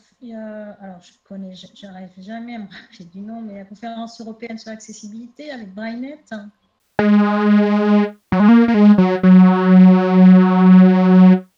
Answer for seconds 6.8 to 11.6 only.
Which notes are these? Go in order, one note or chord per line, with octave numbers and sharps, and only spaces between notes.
G#3
F#3
G#3
A#3
A#3
G#3
F#3
F#3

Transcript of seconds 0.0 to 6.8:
alors, je connais, j'arrive jamais à me rappeler du nom, mais la conférence européenne sur l'accessibilité avec Brainet.